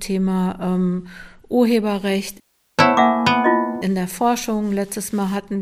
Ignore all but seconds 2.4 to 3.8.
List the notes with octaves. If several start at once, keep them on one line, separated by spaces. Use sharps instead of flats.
A3 B3 E4 C5 C#5 F#5
A#3 E5 F#5 G#5 D6
B3
E4 F4 D#5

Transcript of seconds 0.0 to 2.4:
Thema ähm, Urheberrecht